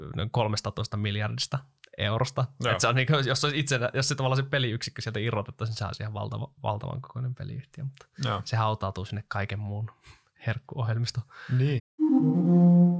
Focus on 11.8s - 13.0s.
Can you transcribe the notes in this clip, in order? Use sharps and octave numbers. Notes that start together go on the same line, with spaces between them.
D#4
C4
D#3
F3
F3